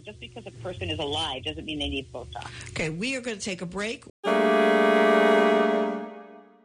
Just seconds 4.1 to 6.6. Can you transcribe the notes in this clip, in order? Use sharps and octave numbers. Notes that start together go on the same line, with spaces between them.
G3 A3 A#3 D4 G#4